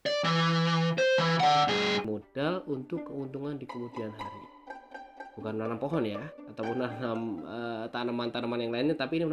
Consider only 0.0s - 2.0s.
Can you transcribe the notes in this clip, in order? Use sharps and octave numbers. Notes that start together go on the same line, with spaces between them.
D5
E3
C5
E3
D5 F#5
G2 G#4